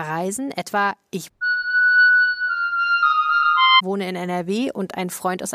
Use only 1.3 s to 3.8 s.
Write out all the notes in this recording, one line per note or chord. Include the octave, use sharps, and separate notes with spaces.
F#6
F#6
F6
F6
D#6
D#6
F6
D#6
C6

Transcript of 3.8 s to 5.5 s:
wohne in NRW und ein Freund aus